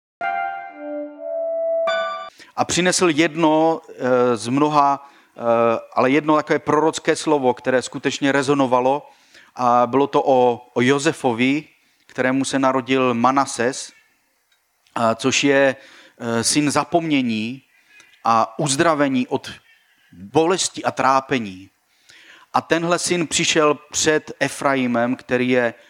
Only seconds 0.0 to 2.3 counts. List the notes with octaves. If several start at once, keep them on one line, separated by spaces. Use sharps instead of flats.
F5 G5
D4
E5
F#5 D6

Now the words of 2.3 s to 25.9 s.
a přinesl jedno eh, z mnoha, eh, ale jedno takové prorocké slovo, které skutečně rezonovalo a bylo to o, o Josefovi, kterému se narodil Manases, což je syn zapomnění a uzdravení od bolesti a trápení. A tenhle syn přišel před Efraimem, který je